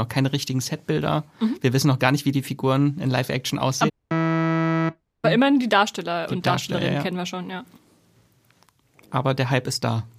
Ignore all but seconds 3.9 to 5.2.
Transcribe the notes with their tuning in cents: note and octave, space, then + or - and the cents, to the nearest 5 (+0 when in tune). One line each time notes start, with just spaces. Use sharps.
E3 -20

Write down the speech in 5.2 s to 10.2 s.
Aber immerhin die Darsteller die und Darsteller, Darstellerinnen ja. kennen wir schon, ja. Aber der Hype ist da.